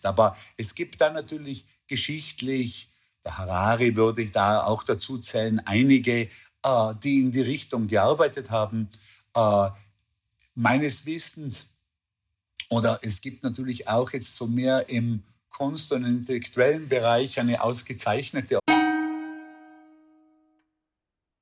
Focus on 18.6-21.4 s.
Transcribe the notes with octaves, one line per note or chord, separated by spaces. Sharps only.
D#4 F#5 G5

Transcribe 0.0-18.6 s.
Aber es gibt da natürlich geschichtlich, der Harari würde ich da auch dazu zählen, einige, äh, die in die Richtung gearbeitet haben. Äh, meines Wissens, oder es gibt natürlich auch jetzt so mehr im Kunst- und intellektuellen Bereich eine ausgezeichnete